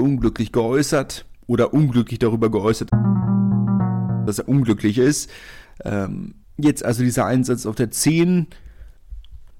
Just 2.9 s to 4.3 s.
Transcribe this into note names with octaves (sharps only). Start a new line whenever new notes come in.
A#2 G#3
G3
F#3
A#2
G3
A#2
G3
A#2 F#3
A#2